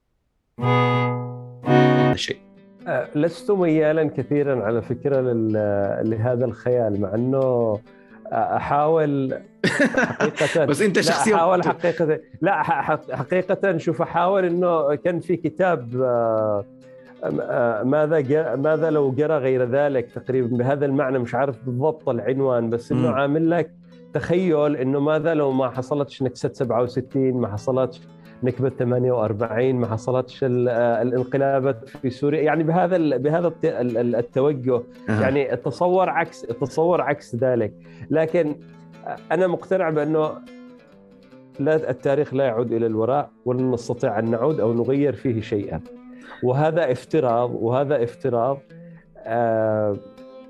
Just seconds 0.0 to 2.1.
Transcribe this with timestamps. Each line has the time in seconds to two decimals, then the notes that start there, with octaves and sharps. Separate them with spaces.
0.61 B2 B3 G#4
1.65 C#3 B3 D#4 F#4